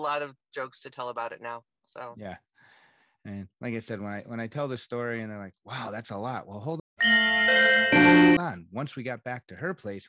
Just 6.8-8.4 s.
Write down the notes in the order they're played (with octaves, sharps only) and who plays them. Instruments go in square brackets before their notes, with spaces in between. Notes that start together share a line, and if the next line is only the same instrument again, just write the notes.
[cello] A3 F5 [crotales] A#6 F#7 G7
[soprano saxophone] C5
[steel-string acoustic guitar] F3 D4 [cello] F#4 [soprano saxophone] C5 [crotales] D7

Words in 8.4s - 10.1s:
on. Once we got back to her place